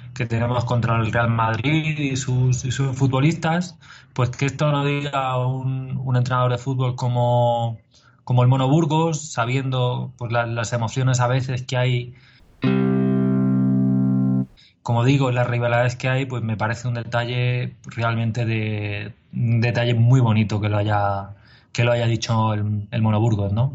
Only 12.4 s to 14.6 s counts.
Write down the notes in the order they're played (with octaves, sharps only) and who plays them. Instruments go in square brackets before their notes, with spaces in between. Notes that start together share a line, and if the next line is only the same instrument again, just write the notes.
[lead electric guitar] C3 G3